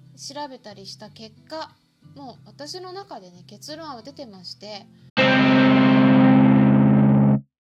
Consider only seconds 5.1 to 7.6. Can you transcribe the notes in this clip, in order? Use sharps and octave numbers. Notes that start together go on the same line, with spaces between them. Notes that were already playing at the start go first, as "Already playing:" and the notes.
C#2 C4